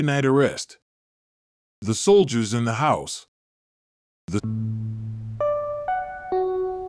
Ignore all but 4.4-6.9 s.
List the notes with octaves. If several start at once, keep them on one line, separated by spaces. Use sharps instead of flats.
A2
D5
F#5
F#4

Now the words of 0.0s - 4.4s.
night arrest. The soldiers in the house. The